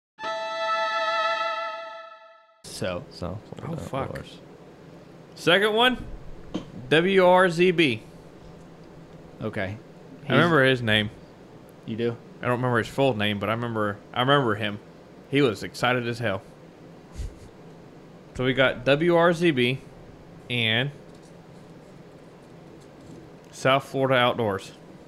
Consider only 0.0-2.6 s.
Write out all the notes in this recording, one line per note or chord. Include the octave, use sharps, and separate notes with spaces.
E5 A5